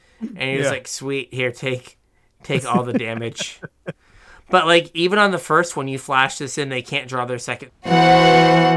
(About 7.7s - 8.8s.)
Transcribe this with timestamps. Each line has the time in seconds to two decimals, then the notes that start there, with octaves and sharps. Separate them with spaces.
7.88 E3 B3 F#4 C5 F#5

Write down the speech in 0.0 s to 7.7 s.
and you're Yeah. like, sweet, here, take, take all the damage. but like, even on the first one, you flash this in, they can't draw their second